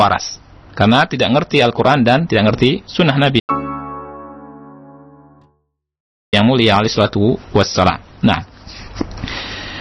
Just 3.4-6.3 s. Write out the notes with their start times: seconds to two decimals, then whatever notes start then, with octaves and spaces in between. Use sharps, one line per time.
3.49 D2 C#4 C#6 E6